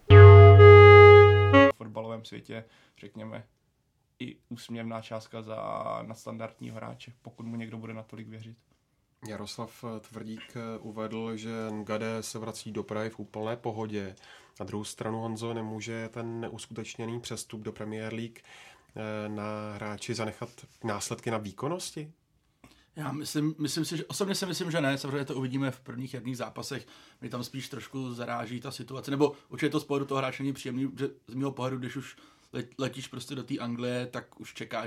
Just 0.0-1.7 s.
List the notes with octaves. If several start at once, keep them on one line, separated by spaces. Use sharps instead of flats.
G2 G#4
G#4
C#4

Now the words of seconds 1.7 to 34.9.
fotbalovém světě, řekněme, i úsměvná částka za nadstandardního hráče, pokud mu někdo bude natolik věřit. Jaroslav Tvrdík uvedl, že Ngade se vrací do Prahy v úplné pohodě. Na druhou stranu Honzo nemůže ten neuskutečněný přestup do Premier League eh, na hráči zanechat následky na výkonnosti? Já myslím, myslím si, že osobně si myslím, že ne, samozřejmě to uvidíme v prvních jedných zápasech. Mě tam spíš trošku zaráží ta situace, nebo určitě to z pohledu toho hráče není příjemný, že z mého pohledu, když už letíš prostě do té Anglie, tak už čeká,